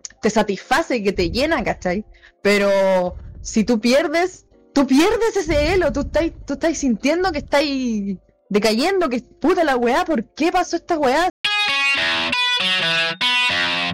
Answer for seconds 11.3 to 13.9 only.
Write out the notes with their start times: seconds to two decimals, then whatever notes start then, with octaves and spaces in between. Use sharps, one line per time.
11.45 G#4
11.69 C#4
11.98 E2
12.33 B4
12.61 F#3
12.83 E3
13.22 B3
13.50 F2